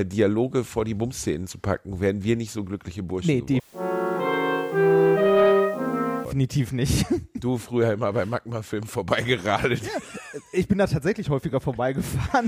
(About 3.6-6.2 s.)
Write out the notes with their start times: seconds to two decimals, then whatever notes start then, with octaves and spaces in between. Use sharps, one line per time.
3.74 F3 F#3 A3 C#4
4.17 C#3 E3 F#4 A4 A#4 C5
4.72 E3 G4
5.16 G3 D#5
5.74 E2 A#3 C4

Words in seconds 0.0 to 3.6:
Dialoge vor die Bumszenen zu packen, wären wir nicht so glückliche Burschen Nee, geworden.